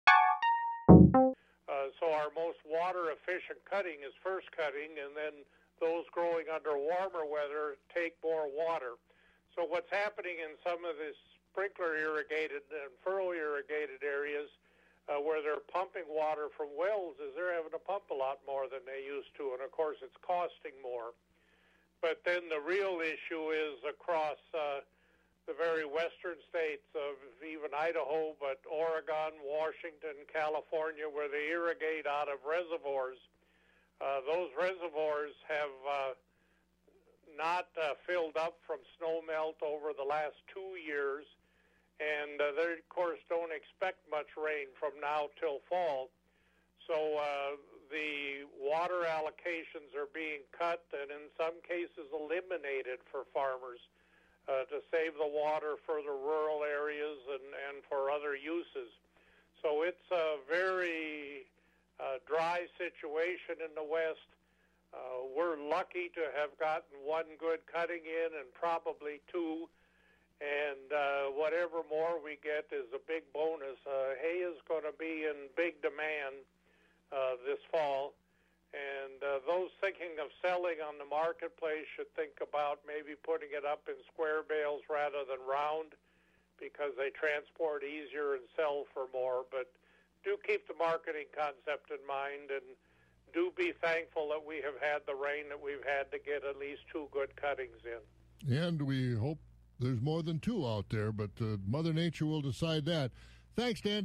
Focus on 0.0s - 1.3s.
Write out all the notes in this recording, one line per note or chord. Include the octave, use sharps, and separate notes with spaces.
F#5 G#5 A5 C#6 D6
A#5
E2 G#2 C3 D#3 F3 F#3
C4